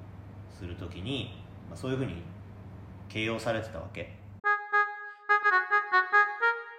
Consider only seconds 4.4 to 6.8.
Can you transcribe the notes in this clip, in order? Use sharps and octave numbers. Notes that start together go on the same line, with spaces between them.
G#4
G#4
G#4
G#4
F#4
G#4
F#4
G#4
A#4